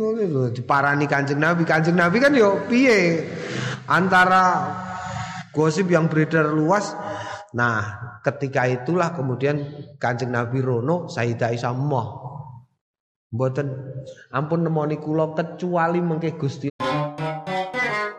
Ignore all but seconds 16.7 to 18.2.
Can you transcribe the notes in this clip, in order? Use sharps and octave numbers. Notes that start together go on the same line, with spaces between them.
B2
D3
D#3
F#3
B3
A#3
G#3